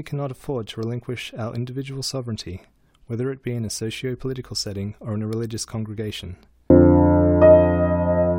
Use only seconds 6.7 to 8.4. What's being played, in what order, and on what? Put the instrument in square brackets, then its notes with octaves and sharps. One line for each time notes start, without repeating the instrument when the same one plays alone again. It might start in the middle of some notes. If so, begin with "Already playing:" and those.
Already playing: [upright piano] F2 D3 F3 C4
D#5